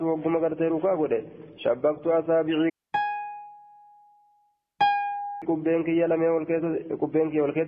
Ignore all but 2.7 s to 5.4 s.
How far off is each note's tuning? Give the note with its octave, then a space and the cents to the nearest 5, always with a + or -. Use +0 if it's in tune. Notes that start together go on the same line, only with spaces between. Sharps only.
G#5 -5
G#5 -35